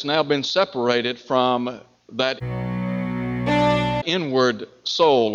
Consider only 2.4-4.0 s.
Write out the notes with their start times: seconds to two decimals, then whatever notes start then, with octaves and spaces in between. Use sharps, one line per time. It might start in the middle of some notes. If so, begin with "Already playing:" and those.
Already playing: B1 B2 F#3
3.48 D4